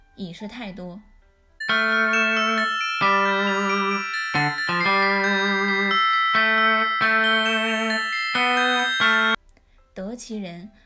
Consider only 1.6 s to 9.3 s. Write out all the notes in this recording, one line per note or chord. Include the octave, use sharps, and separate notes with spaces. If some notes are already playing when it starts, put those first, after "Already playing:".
Already playing: A6
A3 F6
F6
E7
E6
A6
D7
G3 B6
G6
F7
D7
D7
A6
D3 A6
A6
F3
C7
G3
B6
G6
B6
B6
E6
B6
A3 B6
E6
E6
A3 A6
G7
E7
F7
A6
C7
B3 G7
G6
G6
A3 F6